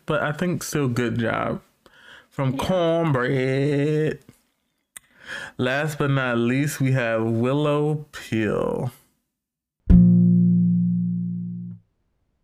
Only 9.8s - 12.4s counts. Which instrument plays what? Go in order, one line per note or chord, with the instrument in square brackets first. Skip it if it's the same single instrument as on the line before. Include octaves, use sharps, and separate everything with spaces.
[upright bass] A#2 F3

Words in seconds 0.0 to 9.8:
But I think still good job from Yeah. Kornbread. Last but not least, we have Willow Pill.